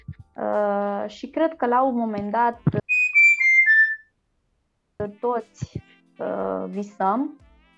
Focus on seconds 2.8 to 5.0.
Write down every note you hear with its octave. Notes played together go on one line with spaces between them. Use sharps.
D#7
D7
C7
A6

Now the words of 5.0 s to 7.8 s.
toți visăm,